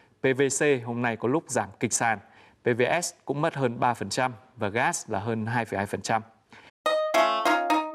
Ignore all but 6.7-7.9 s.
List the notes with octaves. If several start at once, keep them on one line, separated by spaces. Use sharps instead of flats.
D#5
A3 C#4 F4
C#4 D#4 F4
D#4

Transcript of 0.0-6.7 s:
PVC hôm nay có lúc giảm kịch sàn. PVS cũng mất hơn 3% và gas là hơn 2,2%.